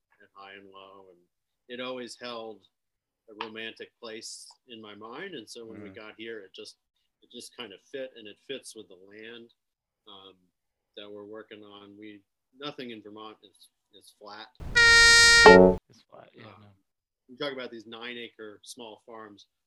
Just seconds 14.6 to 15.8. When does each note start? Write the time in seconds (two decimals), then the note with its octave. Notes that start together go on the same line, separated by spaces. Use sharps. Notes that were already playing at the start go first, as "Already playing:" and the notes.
14.77 A#4
15.46 F#2 A4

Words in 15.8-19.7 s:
It's flat. Yeah. Um, No. We talk about these nine acre small farms.